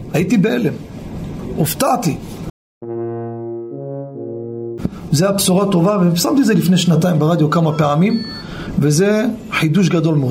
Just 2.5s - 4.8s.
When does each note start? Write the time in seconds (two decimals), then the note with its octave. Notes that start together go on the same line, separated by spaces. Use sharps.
2.82 A#2
3.70 C#3
4.15 A#2